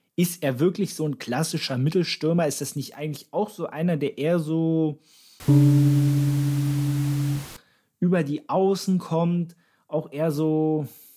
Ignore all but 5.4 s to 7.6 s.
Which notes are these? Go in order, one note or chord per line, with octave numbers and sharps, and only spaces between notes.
C#3 D4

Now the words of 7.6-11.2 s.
über die Außen kommt, auch eher so